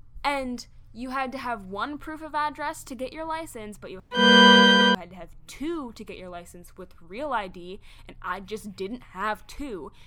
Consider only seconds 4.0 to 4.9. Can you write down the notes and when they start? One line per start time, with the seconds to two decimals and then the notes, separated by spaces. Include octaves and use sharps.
4.16 G3 A#3 B4 B5 G6